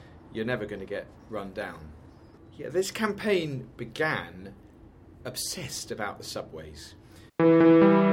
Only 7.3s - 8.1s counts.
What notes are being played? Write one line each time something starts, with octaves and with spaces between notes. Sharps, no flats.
E3
E3
G3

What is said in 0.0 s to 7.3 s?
you're never going to get run down. Yeah, this campaign began obsessed about the subways.